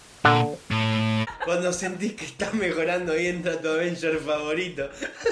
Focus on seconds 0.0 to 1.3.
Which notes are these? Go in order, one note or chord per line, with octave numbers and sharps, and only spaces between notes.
A#2 D3 D4
A2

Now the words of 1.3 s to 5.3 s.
Cuando sentís que estás mejorando y entra tu Avenger favorito.